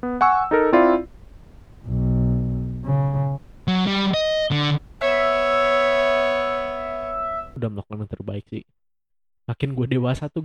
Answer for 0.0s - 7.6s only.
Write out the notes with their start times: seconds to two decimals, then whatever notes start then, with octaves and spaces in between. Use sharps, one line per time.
0.03 B3
0.21 F#5 G#5 C#6 E6
0.51 D#4 A4 A#4
0.72 C4 E4 F4 D5
1.87 B1
2.84 C#3
3.68 F#3
3.87 G3
4.14 D#5
4.51 D3
5.01 B3 C#5 E5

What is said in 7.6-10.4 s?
udah melakukan yang terbaik sih. Makin gue dewasa tuh